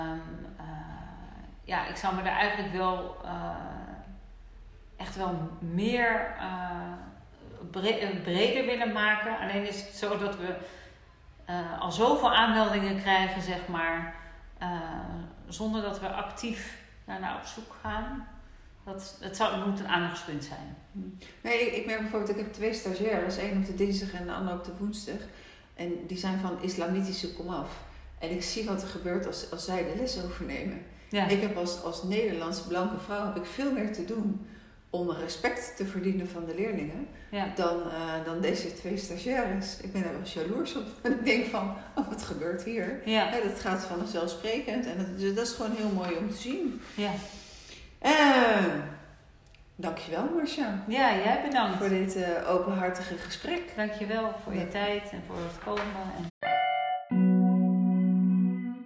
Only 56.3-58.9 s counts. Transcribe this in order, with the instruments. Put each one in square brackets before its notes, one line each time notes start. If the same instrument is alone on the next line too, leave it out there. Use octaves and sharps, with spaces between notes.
[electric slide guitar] D5 F5 F#5
[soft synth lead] F#3 [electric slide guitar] B3